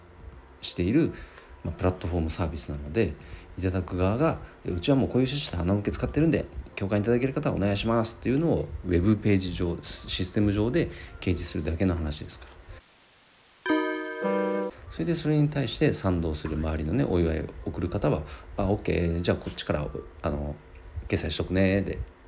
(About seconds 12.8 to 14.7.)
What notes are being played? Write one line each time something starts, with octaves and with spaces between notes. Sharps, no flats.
D#4 F#4 A#4 G6
G3 B4